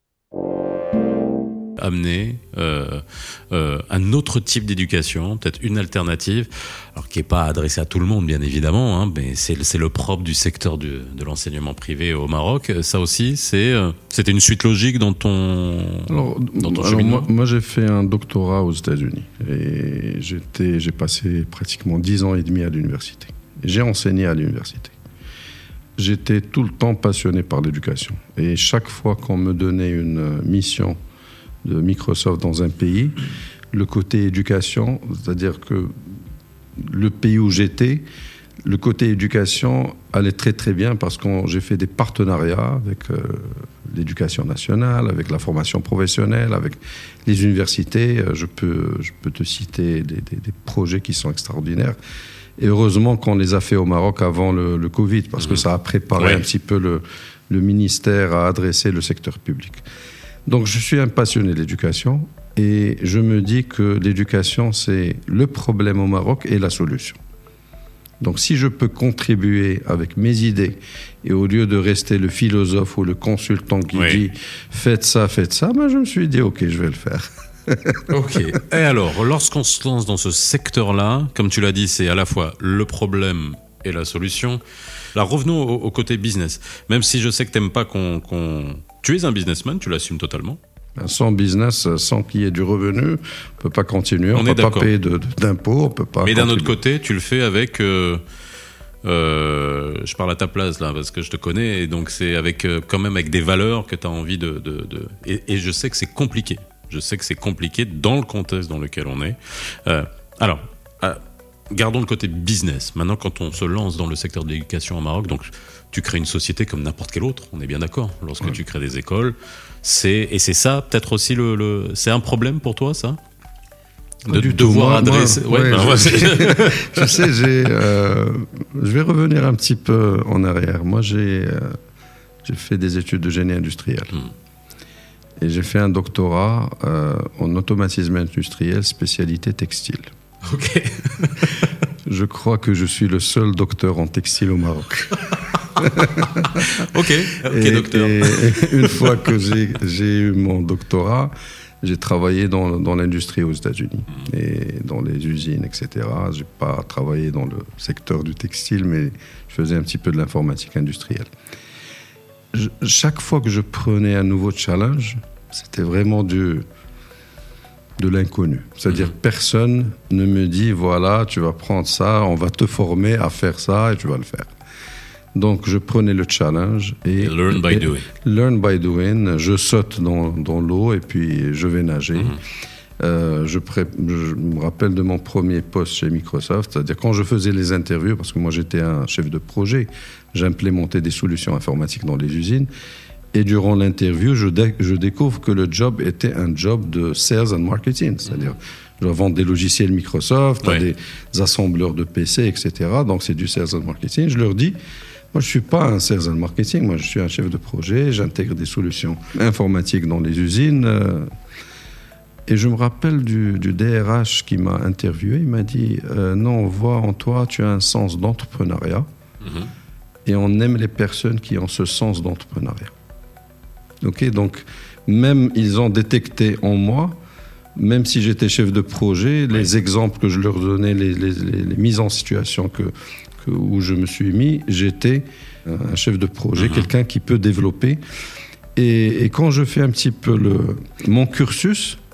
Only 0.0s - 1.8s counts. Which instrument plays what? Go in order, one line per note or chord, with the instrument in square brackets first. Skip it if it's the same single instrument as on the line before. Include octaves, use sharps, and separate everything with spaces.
[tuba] F#1 [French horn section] F2 C5 D5
[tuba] C2 [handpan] A3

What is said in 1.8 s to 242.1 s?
amener euh, euh, un autre type d'éducation, peut-être une alternative, alors qui n'est pas adressée à tout le monde, bien évidemment, hein, mais c'est le- propre du secteur du- de l'enseignement privé au Maroc. Ça aussi, c'est euh, c'était une suite logique dans ton. Alors, Dans ton alors moi, moi, j'ai fait un doctorat aux États-Unis et j'étais, j'ai passé pratiquement dix ans et demi à l'université. J'ai enseigné à l'université. J'étais tout le temps passionné par l'éducation et chaque fois qu'on me donnait une euh, mission de Microsoft dans un pays, le côté éducation, c'est-à-dire que le pays où j'étais, le côté éducation allait très très bien parce que j'ai fait des partenariats avec euh, l'éducation nationale, avec la formation professionnelle, avec les universités. Euh, Je peux, je peux te citer des, des- des projets qui sont extraordinaires. Et heureusement qu'on les a fait au Maroc avant le, le Covid parce que ça a préparé Ouais. un petit peu le, le ministère à adresser le secteur public. Donc je suis un passionné d'éducation et je me dis que l'éducation, c'est le problème au Maroc et la solution. Donc si je peux contribuer avec mes idées et au lieu de rester le philosophe ou le consultant qui Oui. dit faites ça, faites ça, ben je me suis dit ok, je vais le faire. Ok. Et alors, lorsqu'on se lance dans ce secteur-là, comme tu l'as dit, c'est à la fois le problème et la solution. Là, revenons au, au côté business. Même si je sais que t'aimes pas qu'on, qu'on- Tu es un businessman, tu l'assumes totalement. Sans business, sans qu'il y ait du revenu, on peut pas continuer, on, ne peut pas payer d'impôts, on peut pas. Mais d'un autre côté, tu le fais avec. euh, euh, je parle à ta place là parce que je te connais et donc c'est avec euh, quand même avec des valeurs que tu as envie de, de, de- et, et je sais que c'est compliqué je sais que c'est compliqué dans le contexte dans lequel on est Euh, alors gardons le côté business maintenant quand on se lance dans le secteur de l'éducation au Maroc donc tu crées une société comme n'importe quelle autre on est bien d'accord lorsque tu crées des écoles c'est et c'est ça peut-être aussi le, le c'est un problème pour toi ça? De du devoir moi, adresser ouais, ouais, ben, je- ouais, c'est- je sais, j'ai. euh, je vais revenir un petit peu en arrière. Moi, j'ai euh, j'ai fait des études de génie industriel. Hmm. Et j'ai fait un doctorat euh, en automatisme industriel, spécialité textile. Ok. Je crois que je suis le seul docteur en textile au Maroc. ok, ok, et, docteur. et une fois que j'ai- eu mon doctorat, j'ai travaillé dans, dans l'industrie aux États-Unis et dans les usines, etc. J'ai pas travaillé dans le secteur du textile, mais je faisais un petit peu de l'informatique industrielle. Je- chaque fois que je prenais un nouveau challenge, c'était vraiment du, de l'inconnu. C'est-à-dire Mhm. personne ne me dit voilà, tu vas prendre ça, on va te former à faire ça et tu vas le faire. Donc je prenais le challenge et Et learn by et- doing. Learn by doing. Je saute dans, dans l'eau et puis je vais nager. Mhm. Euh, je, pré- je me rappelle de mon premier poste chez Microsoft, c'est-à-dire quand je faisais les interviews, parce que moi j'étais un chef de projet, j'implémentais des solutions informatiques dans les usines. Et durant l'interview, je, dé- je découvre que le job était un job de sales and marketing, c'est-à-dire je dois vendre des logiciels Microsoft à Ouais. des assembleurs de PC, etc. Donc c'est du sales and marketing. Je leur dis, moi, je suis pas un sales and marketing. Moi, je suis un chef de projet. J'intègre des solutions informatiques dans les usines. euh, et je me rappelle du, du DRH qui m'a interviewé. Il m'a dit euh, Non, on voit en toi, tu as un sens d'entrepreneuriat. Mhm. Et on aime les personnes qui ont ce sens d'entrepreneuriat. Donc, même ils ont détecté en moi, même si j'étais chef de projet, les exemples que je leur donnais, les, les- les- les mises en situation que, que- où je me suis mis, j'étais un chef de projet, Mhm. quelqu'un qui peut développer. Et, et quand je fais un petit peu le, mon cursus,